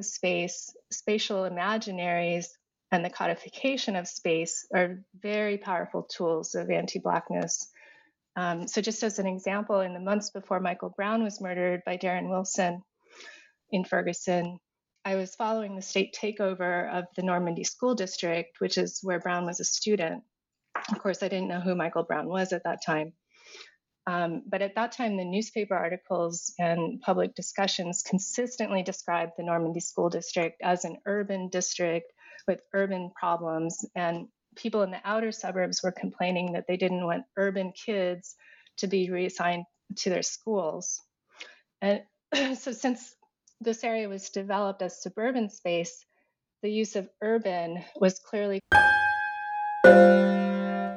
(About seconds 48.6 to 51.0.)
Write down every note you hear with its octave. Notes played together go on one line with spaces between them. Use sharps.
G#5 G6
G3 F4 C5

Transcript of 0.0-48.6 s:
space, spatial imaginaries and the codification of space are very powerful tools of anti Blackness. Um, so, just as an example, in the months before Michael Brown was murdered by Darren Wilson in Ferguson, I was following the state takeover of the Normandy School District, which is where Brown was a student. Of course, I didn't know who Michael Brown was at that time. Um, but at that time, the newspaper articles and public discussions consistently described the Normandy School District as an urban district with urban problems. And people in the outer suburbs were complaining that they didn't want urban kids to be reassigned to their schools. And so, since this area was developed as suburban space, the use of urban was clearly